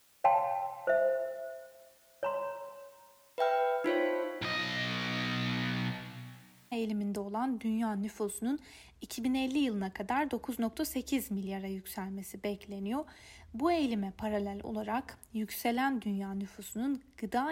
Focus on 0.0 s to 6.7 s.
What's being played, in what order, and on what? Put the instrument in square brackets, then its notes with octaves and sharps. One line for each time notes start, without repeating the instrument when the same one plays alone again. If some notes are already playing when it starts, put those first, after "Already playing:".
[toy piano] C#5 F5 G5 A5 C6
C5 E5
C#5 A#5 C6
[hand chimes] B4 E5 G5 F6
D#4 F4 C5 C#5
[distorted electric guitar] B1 D#5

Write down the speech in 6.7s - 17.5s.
eğiliminde olan dünya nüfusunun 2050 yılına kadar 9.8 milyara yükselmesi bekleniyor. Bu eğilime paralel olarak yükselen dünya nüfusunun gıda